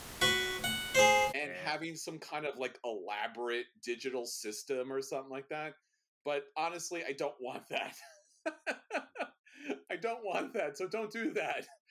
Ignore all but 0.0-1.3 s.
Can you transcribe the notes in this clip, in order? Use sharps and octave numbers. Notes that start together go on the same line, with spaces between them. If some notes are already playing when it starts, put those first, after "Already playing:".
F#4 B4 C#6
F#5
G#4 C5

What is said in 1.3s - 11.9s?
and having some kind of like elaborate digital system or something like that. But honestly, I don't want that. I don't want that. So don't do that.